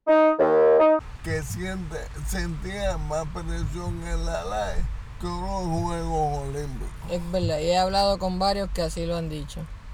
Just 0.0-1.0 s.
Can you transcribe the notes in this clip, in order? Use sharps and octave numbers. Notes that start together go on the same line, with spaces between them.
D#4
D#2
D#4